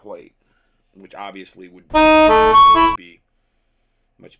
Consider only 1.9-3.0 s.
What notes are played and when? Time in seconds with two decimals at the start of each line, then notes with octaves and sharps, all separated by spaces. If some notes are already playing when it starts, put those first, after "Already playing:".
1.94 D#4
2.29 A3
2.53 C#6
2.75 E4